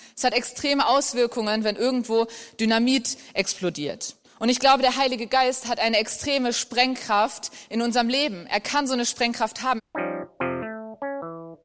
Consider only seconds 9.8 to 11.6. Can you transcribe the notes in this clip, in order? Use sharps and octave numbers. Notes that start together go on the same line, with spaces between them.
F3 G3 C#4 D#4
F2 C3 F3
A3
C#4
E3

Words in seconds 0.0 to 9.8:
Es hat extreme Auswirkungen, wenn irgendwo Dynamit explodiert. Und ich glaube, der Heilige Geist hat eine extreme Sprengkraft in unserem Leben. Er kann so eine Sprengkraft haben.